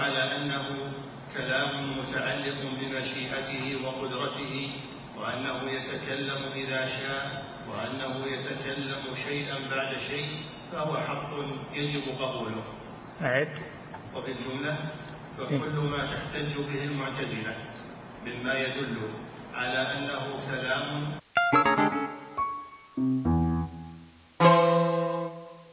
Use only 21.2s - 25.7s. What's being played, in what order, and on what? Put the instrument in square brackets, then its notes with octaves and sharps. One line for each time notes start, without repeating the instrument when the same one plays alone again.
[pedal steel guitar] F5
C#3 D4 A#4 C#5 E6
A3 C#4 G#4 C#5 A#5
D3 G#3 D4 G4 A4
C#4 A4
[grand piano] C#6
C3
E2
[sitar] E3 C5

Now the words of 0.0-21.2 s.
على أنه كلام متعلق بمشيئته وقدرته وأنه يتكلم إذا شاء وأنه يتكلم شيئا بعد شيء فهو حق يجب قبوله. أعد. وبالجملة فكل ما تحتج به المعتزلة مما يدل على أنه كلام